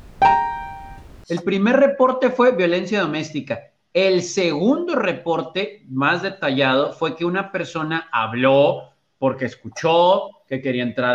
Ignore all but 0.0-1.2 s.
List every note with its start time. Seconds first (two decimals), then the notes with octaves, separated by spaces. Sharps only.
0.22 G5 A#5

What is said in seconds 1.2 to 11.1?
el primer reporte fue violencia doméstica. El segundo reporte, más detallado, fue que una persona habló porque escuchó que quería entrar